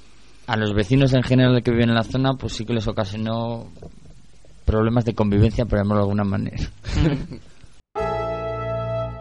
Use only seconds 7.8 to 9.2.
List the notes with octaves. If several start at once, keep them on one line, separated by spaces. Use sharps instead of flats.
A#1 G#4 A4 E5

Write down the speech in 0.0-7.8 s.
A los vecinos en general que viven en la zona, pues sí que les ocasionó problemas de convivencia, por llamarlo de alguna manera.